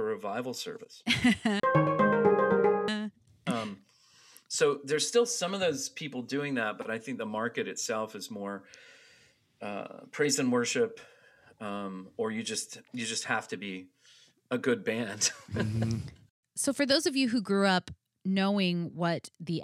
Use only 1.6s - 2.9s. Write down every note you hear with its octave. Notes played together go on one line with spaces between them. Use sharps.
C5
D#3 C#5
C#5
G#3 C5
A#4
G3 G#4
C5
G3 A#4
G#4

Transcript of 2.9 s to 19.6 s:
um, so there's still some of those people doing that, but I think the market itself is more uh, praise and worship, um, or you just you just have to be a good band. So, for those of you who grew up knowing what the